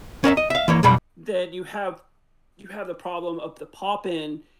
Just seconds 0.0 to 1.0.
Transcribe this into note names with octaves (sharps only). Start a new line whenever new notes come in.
C#4 A#4 D#5 E5
D#5
E5 F5
E3 A#3 C#5
B1 F2 B2 G3 B5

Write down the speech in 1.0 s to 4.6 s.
Then you have you have the problem of the pop in.